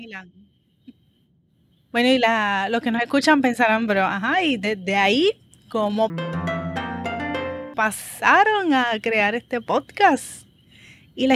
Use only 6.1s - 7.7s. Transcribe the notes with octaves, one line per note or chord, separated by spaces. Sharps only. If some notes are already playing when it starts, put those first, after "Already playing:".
Already playing: E3
C5
F2
E5
A#3 G5
F5
D4
C5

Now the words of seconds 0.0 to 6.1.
hilán. Bueno, y la, los que nos escuchan pensarán, pero ajá, y desde ahí, ¿cómo